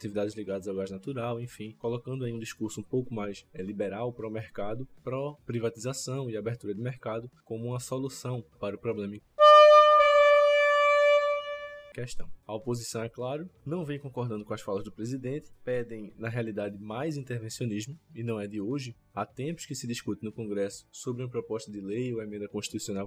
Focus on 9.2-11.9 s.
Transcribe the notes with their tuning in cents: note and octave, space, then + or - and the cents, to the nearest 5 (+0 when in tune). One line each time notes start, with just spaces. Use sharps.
D5 +40
D5 -15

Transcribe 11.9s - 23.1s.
questão. A oposição, é claro, não vem concordando com as falas do presidente, pedem, na realidade, mais intervencionismo, e não é de hoje. Há tempos que se discute no Congresso sobre uma proposta de lei ou emenda constitucional